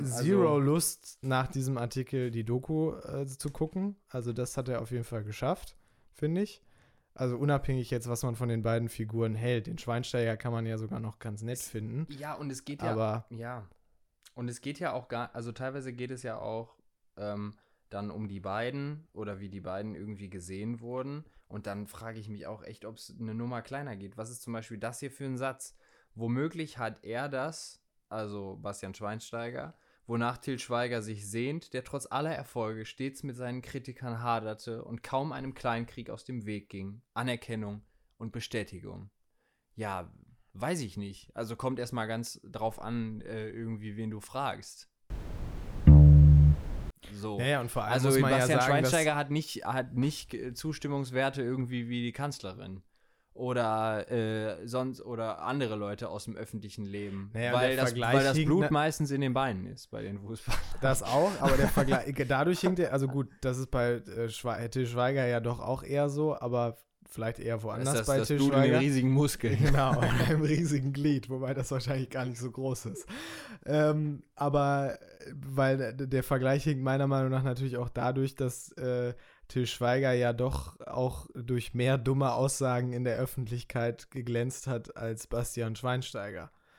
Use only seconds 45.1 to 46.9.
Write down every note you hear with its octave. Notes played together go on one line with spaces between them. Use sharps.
D2